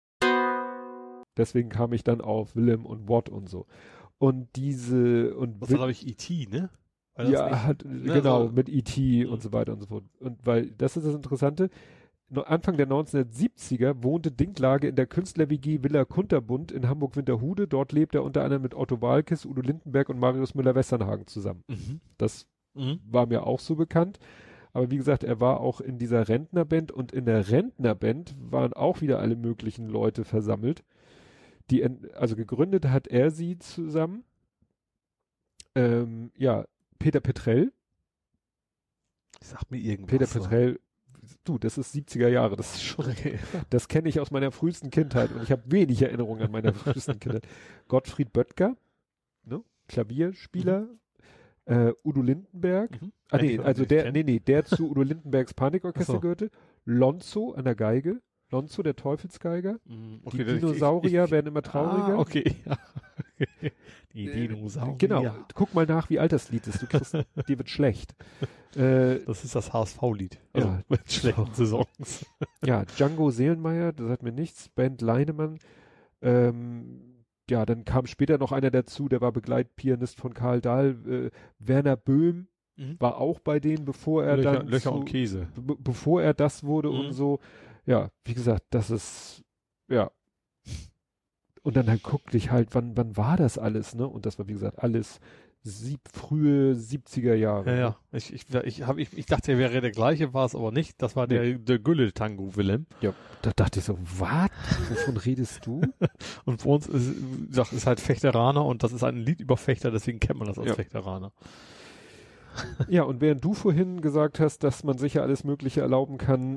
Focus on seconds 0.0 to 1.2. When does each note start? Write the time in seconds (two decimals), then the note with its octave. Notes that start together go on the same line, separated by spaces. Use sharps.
0.22 B3 F#4 C5 D#5